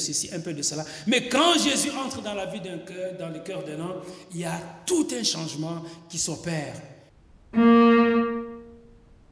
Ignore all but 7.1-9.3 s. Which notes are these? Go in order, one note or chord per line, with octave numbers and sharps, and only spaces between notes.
A#3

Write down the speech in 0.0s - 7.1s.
ceci, un peu de cela. Mais quand Jésus entre dans la vie d'un cœur, dans le cœur d'un homme, il y a tout un changement qui s'opère.